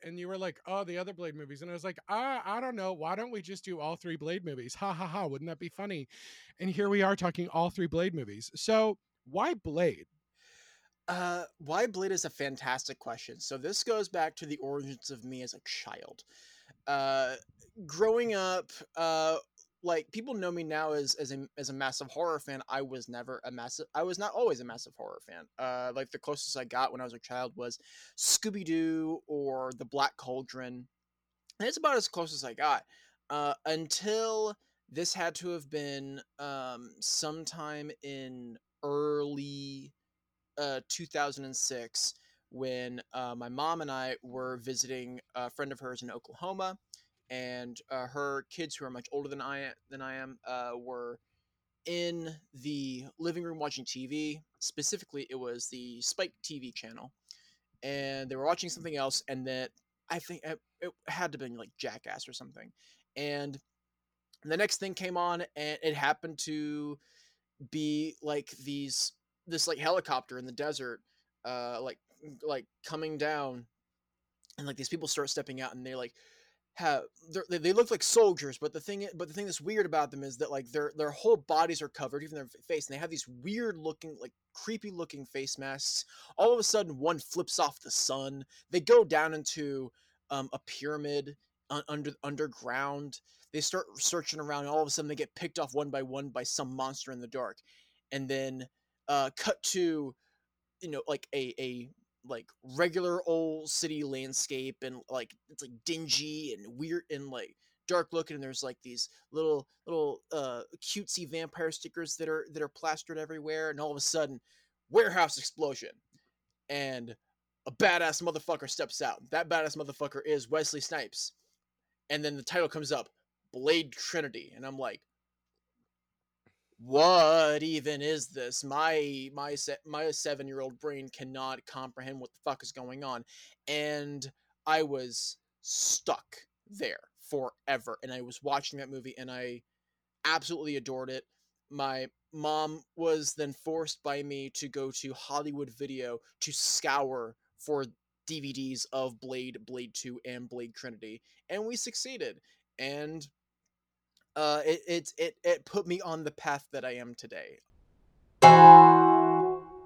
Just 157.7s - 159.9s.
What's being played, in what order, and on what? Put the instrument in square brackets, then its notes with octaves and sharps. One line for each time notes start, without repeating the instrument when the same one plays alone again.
[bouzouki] E3 F#4 C5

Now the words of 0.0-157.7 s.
And you were like oh the other blade movies. And i was like ah, i don't know. Why don't we just do all three blade movies? Ha ha ha. Wouldn't that be funny? And here we are talking all three blade movies. So why blade uh, why Blade is a fantastic question. So this goes back to the origins of me as a child. Uh, growing up, uh, like people know me now as as a as a massive horror fan. I was never a massive. I was not always a massive horror fan. Uh, like the closest I got when I was a child was Scooby Doo or The Black Cauldron. It's about as close as I got uh, until this had to have been um, sometime in early uh, 2006 when uh, my mom and I were visiting a friend of hers in Oklahoma and uh, her kids, who are much older than I than I am, uh, were in the living room watching TV. Specifically, it was the Spike TV channel, and they were watching something else. And that I think it, it had to be like Jackass or something. And the next thing came on, and it happened to be like these this like helicopter in the desert, uh, like like coming down, and like these people start stepping out, and they like have they they look like soldiers, but the thing but the thing that's weird about them is that like their their whole bodies are covered, even their face, and they have these weird looking like creepy looking face masks. All of a sudden, one flips off the sun. They go down into um, a pyramid under underground. They start searching around, and all of a sudden, they get picked off one by one by some monster in the dark, and then uh, cut to you know like a a like regular old city landscape and like it's like dingy and weird and like dark looking and there's like these little little uh cutesy vampire stickers that are that are plastered everywhere and all of a sudden warehouse explosion and a badass motherfucker steps out. That badass motherfucker is wesley snipes. And then the title comes up blade trinity. And i'm like what even is this? My my se- my seven year old brain cannot comprehend what the fuck is going on, and I was stuck there forever. And I was watching that movie, and I absolutely adored it. My mom was then forced by me to go to Hollywood Video to scour for DVDs of Blade, Blade 2, and Blade Trinity, and we succeeded. And uh, it, it it it put me on the path that I am today.